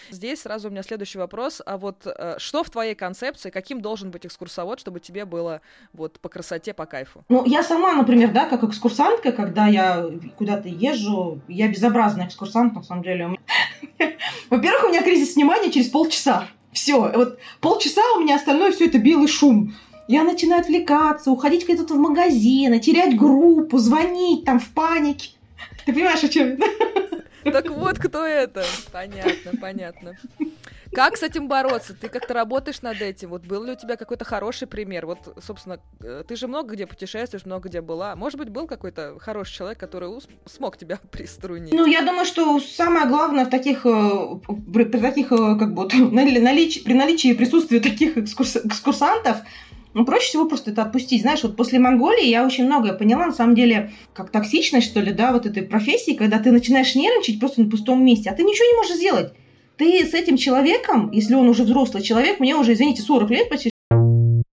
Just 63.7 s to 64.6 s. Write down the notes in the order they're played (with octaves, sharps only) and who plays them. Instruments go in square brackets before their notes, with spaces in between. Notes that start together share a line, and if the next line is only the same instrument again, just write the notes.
[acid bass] A#2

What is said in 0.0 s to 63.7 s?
Здесь сразу у меня следующий вопрос. А вот э, что в твоей концепции, каким должен быть экскурсовод, чтобы тебе было вот по красоте, по кайфу? Ну, я сама, например, да, как экскурсантка, когда я куда-то езжу, я безобразно прекрасный экскурсант, на самом деле. Во-первых, у меня кризис внимания через полчаса. Все, вот полчаса у меня остальное все это белый шум. Я начинаю отвлекаться, уходить где-то в магазин, терять группу, звонить там в панике. Ты понимаешь, о чем? Так вот, кто это? Понятно, понятно. Как с этим бороться? Ты как-то работаешь над этим? Вот был ли у тебя какой-то хороший пример? Вот, собственно, э, ты же много где путешествуешь, много где была. Может быть, был какой-то хороший человек, который смог тебя приструнить? Ну, я думаю, что самое главное в таких, э, при, при таких, э, как бы, наличии, при наличии присутствии таких экскурс, экскурсантов, ну, проще всего просто это отпустить. Знаешь, вот после Монголии я очень многое поняла, на самом деле, как токсичность, что ли, да, вот этой профессии, когда ты начинаешь нервничать просто на пустом месте, а ты ничего не можешь сделать ты с этим человеком, если он уже взрослый человек, мне уже, извините, 40 лет почти